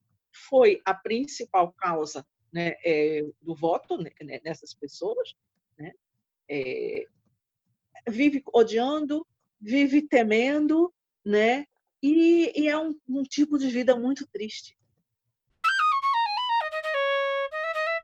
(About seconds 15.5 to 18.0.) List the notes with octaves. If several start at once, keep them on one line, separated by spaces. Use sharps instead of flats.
E6
G6
D#6
C#6
C#6
A#5
G#5
B5
A#5
D#5
D#5
D#5
C#5
D#5
E5
D#5
E5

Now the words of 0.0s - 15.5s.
foi a principal causa né, é, do voto né, né nessas pessoas, né? É, vive odiando, vive temendo, né? E, e é um, um, tipo de vida muito triste.